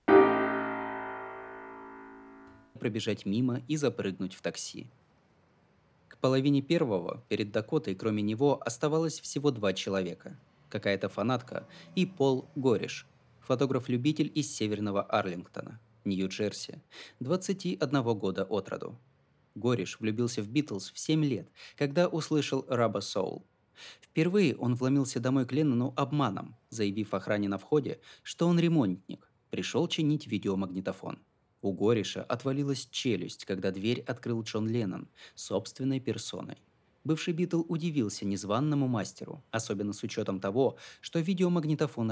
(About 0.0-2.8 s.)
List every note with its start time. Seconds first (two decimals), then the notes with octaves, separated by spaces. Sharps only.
0.08 A1 D#4 G4 G5